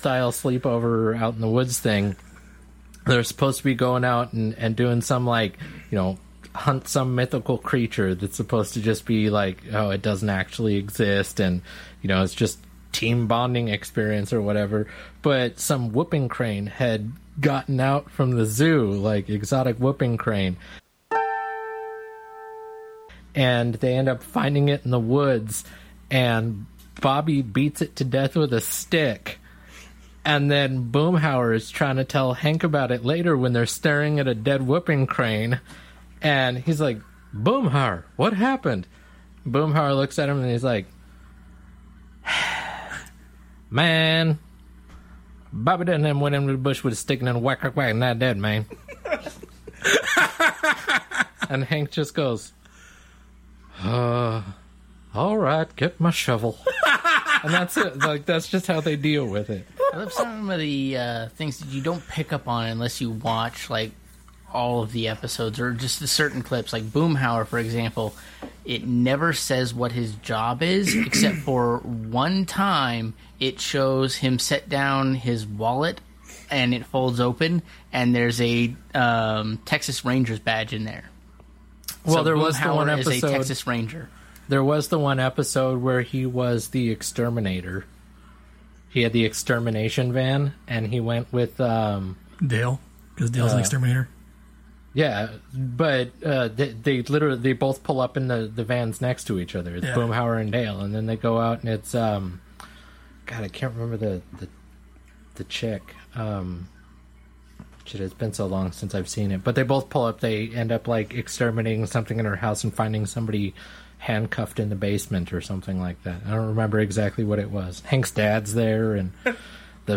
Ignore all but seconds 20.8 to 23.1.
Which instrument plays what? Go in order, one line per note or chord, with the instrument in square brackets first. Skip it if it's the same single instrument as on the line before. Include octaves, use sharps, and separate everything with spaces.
[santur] A4 G5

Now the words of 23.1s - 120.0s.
and they end up finding it in the woods and bobby beats it to death with a stick and then boomhauer is trying to tell hank about it later when they're staring at a dead whooping crane and he's like boomhauer what happened boomhauer looks at him and he's like man Bobby done them went into the bush with a stick and then whack, whack, whack, not dead, man. and Hank just goes, uh, all right, get my shovel. and that's it. Like, that's just how they deal with it. I love some of the uh, things that you don't pick up on unless you watch like all of the episodes or just the certain clips. Like Boomhauer, for example, it never says what his job is, except for one time it shows him set down his wallet and it folds open, and there's a um, Texas Rangers badge in there. Well, So there was the Boomhauer one is a episode- Texas Ranger. There was the one episode where he was the exterminator. He had the extermination van, and he went with um, Dale, because Dale's an Uh, exterminator. Yeah, but uh, they, they literally they both pull up in the, the vans next to each other. It's Yeah. Boomhauer and Dale, and then they go out and it's um, God, I can't remember the the, the chick. Um, shit, it's been so long since I've seen it. But they both pull up. They end up like exterminating something in her house and finding somebody handcuffed in the basement or something like that. I don't remember exactly what it was. Hank's dad's there and the